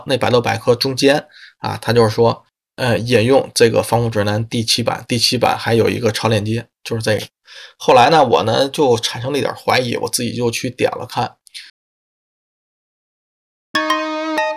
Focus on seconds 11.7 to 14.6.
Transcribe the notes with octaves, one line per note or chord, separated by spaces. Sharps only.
D#4 C#6 G#6 A6
C6 A#6
D#5 A5 A#6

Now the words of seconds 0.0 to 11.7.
那百度百科中间啊，他就是说，呃，引用这个防护指南第七版，第七版还有一个超链接，就是这个。后来呢，我呢就产生了一点怀疑，我自己就去点了看，